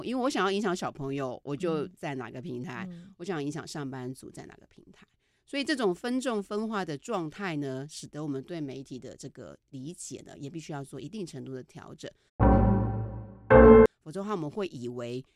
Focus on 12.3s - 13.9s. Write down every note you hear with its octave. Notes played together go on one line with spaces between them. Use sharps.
A#1 A2 G3
A#1 A#2 A3 A4 C5